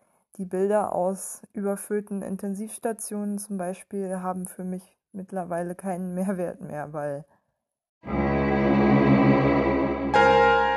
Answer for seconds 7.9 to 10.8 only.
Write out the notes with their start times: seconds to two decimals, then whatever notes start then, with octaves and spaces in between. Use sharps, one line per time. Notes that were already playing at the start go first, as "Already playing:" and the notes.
8.07 C#2 E4
10.14 A#4 C5 G#5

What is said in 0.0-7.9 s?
Die Bilder aus überfüllten Intensivstationen zum Beispiel haben für mich mittlerweile keinen Mehrwert mehr, weil